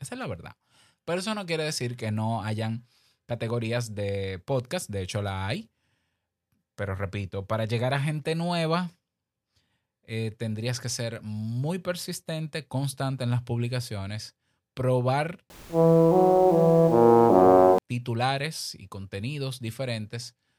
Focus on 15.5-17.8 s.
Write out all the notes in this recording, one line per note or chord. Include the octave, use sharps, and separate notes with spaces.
E3
F#3
E3
A#2
F#2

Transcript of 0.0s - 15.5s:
Esa es la verdad. Pero eso no quiere decir que no hayan categorías de podcast. De hecho, la hay. Pero repito, para llegar a gente nueva, eh, tendrías que ser muy persistente, constante en las publicaciones, probar